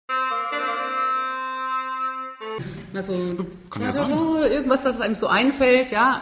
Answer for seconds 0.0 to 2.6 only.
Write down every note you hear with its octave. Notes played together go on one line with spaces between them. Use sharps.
C4
A#3
D4
C4
A#3
C4
A3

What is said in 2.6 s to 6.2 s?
mal so Kann ja sein. irgendwas, was einem so einfällt, ja.